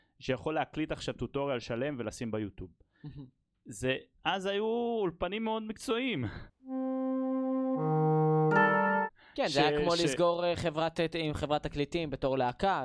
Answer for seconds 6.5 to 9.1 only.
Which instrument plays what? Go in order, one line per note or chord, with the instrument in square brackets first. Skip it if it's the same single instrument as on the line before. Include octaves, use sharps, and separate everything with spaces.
[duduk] C4
D#3
[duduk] G3 [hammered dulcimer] A4 A#4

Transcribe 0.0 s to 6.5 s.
שיכול להקליט עכשיו tutorial שלם ולשים ב-YouTube. זה, אז היו אולפנים מאוד מקצועיים.